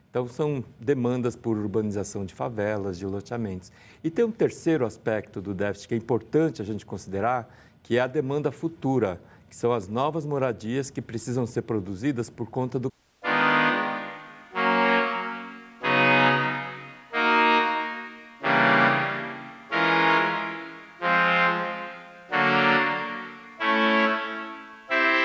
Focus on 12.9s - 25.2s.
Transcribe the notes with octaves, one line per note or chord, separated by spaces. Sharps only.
D#3 G#3 B3 D4 F4
F#3 A#3 C#4
C#3 F#3 B3 D#4 G#4
A#3 D#4 F#4 A#4
C#3 E3 G3 A#3 D4
E3 G#3 C#4 F4 A#4
F3 G#3 C4 F4
D3 F#3 A#3 D4 F#4
A3 C#4 E4
C4 E4 G4 C5 E5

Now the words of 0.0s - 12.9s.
Então, são demandas por urbanização de favelas, de loteamentos. E tem um terceiro aspecto do déficit que é importante a gente considerar, que é a demanda futura, que são as novas moradias que precisam ser produzidas por conta do